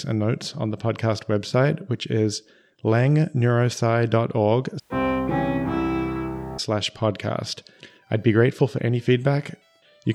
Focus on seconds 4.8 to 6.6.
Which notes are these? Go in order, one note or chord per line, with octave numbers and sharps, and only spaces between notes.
C2 C4
C3 E3 C#4
C2 E4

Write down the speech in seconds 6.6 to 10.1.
slash podcast. I'd be grateful for any feedback. You